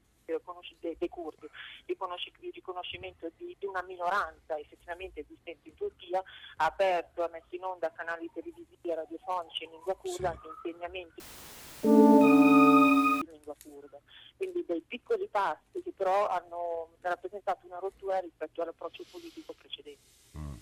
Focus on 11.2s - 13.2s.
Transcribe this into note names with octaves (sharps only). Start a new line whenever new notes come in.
A3 C#4 D4
D3 D#6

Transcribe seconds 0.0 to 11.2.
dei, dei curdi, il riconoscimento di, di, una minoranza effettivamente esistente in Turchia, ha aperto, ha messo in onda canali televisivi e radiofonici in lingua kurda, anche insegnamenti